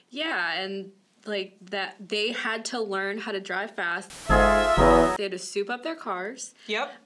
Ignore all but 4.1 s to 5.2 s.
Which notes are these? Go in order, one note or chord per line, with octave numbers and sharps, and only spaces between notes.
G1 G#2 F4 G#4 A4 E5
F#1 E2 F#3 B3 D#5